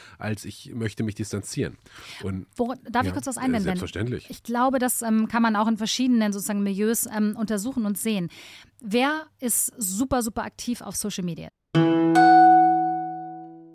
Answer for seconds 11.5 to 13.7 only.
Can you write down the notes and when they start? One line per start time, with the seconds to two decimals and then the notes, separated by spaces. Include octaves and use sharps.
11.75 E3
12.15 F#5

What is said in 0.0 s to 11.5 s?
als ich möchte mich distanzieren. Und, Wo, darf ja, ich kurz was einwenden? Selbstverständlich. Ich glaube, das ähm, kann man auch in verschiedenen sozusagen Milieus ähm, untersuchen und sehen. Wer ist super, super aktiv auf Social Media?